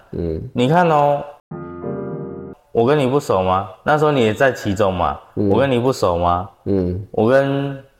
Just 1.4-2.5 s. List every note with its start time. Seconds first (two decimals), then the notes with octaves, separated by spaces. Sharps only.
1.51 F2
1.81 C#3 G3 A#3 F4
2.12 F2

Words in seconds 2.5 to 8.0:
我跟你不熟吗？那时候你也在其中嘛。我跟你不熟吗？嗯，我跟